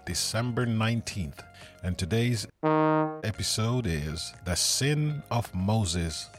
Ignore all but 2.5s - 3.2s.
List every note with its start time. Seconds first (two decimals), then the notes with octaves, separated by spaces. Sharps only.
2.64 D#3